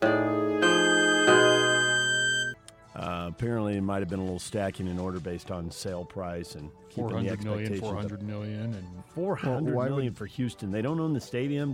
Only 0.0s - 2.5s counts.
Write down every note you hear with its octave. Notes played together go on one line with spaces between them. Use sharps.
A2 D#4 G#4 D5
F3 G6
B2 G#3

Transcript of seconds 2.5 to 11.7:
Uh, apparently, it might have been a little stacking in order based on sale price and keeping the 400 million, expectations up. 400 million, and Four hundred Well, million would- for Houston. They don't own the stadium.